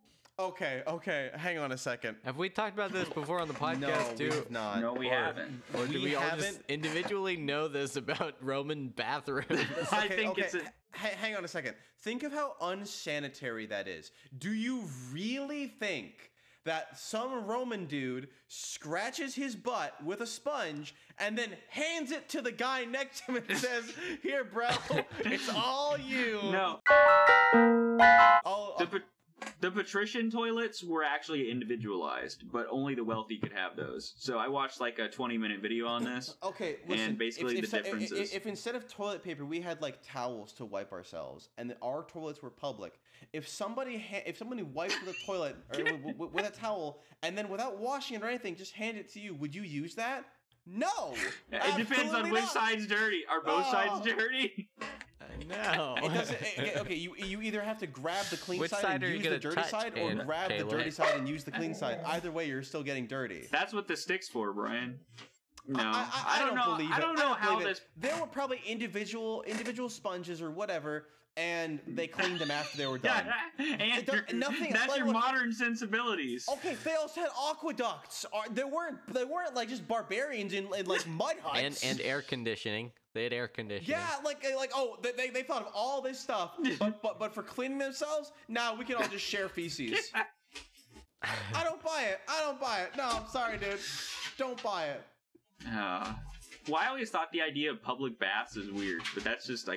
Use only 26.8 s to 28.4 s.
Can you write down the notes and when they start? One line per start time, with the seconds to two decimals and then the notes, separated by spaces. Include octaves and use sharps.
26.86 D5 G#5 C#6 F#6 B6
27.06 A#5 E6
27.27 B4 G5 A#5 F6 A#6 B6
27.53 A#3 A#4
27.99 F5 G#5 B5 F#6 A6 B6
28.18 G#5 B5 C6 E6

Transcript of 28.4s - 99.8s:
All- the, pa- the patrician toilets were actually individualized, but only the wealthy could have those. So I watched like a 20 minute video on this. Okay, listen, basically if, the if, if- If, differences. if instead of toilet paper we had like towels to wipe ourselves, and our toilets were public, if somebody ha- if somebody wiped with a toilet or with, with, with a towel, and then without washing it or anything, just hand it to you, would you use that? No. It depends on absolutely which not. side's dirty. Are both Oh. sides dirty? I know. It doesn't. eh, okay, you you either have to grab the clean Which side, side and use the dirty side, or Caleb? grab the dirty side and use the clean side. Either way, you're still getting dirty. That's what the stick's for, Brian. No, I, I, I don't, don't, know. believe I it. don't know how believe it. this. There were probably individual individual sponges or whatever, and they cleaned them after they were done. and don't- nothing- that's like your what- modern sensibilities. Okay, they also had aqueducts. Or they weren't they weren't like just barbarians in, in like mud huts and and air conditioning. They had air conditioning. yeah, like like oh they, they, they thought of all this stuff, but but but for cleaning themselves, now we can all just share feces. I don't buy it. I don't buy it. No, I'm sorry, dude. Don't buy it. Uh, well, I always thought the idea of public baths is weird, but that's just, I